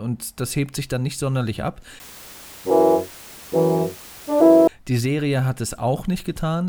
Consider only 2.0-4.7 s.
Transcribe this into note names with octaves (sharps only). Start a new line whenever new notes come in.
F#2 E3
F#2 E3
D4
F#2 E3 E4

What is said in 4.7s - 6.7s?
Die Serie hat es auch nicht getan.